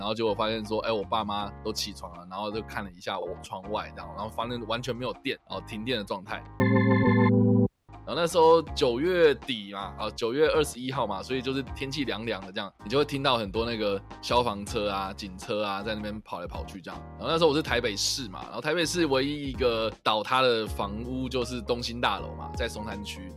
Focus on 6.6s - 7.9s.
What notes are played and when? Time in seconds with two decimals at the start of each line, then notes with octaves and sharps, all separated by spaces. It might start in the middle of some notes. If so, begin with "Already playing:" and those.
Already playing: A2 G3 C4 A5 C6
7.05 A2 G3 B3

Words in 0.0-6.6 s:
然后结果发现说，哎，我爸妈都起床了，然后就看了一下我窗外这样，然后发现完全没有电，哦停电的状态。